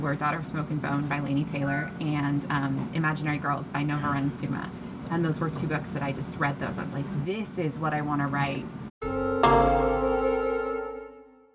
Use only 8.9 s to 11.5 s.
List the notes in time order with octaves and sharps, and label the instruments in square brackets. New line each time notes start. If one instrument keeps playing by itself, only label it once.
[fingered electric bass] F#1 [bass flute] C4 [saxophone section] C#4 A4 A#4
[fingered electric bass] G#1 C#3 D4 [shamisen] A#3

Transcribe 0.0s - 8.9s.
were Daughter of Smoke and Bone by Laini Taylor and um, Imaginary Girls by Nova Ren Suma. And those were two books that I just read those. I was like, this is what I want to write.